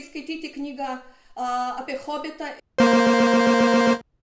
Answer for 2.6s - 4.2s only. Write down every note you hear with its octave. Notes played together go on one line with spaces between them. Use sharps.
A#3 C5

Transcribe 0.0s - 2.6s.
skaityti knygą a, apie Hobbitą,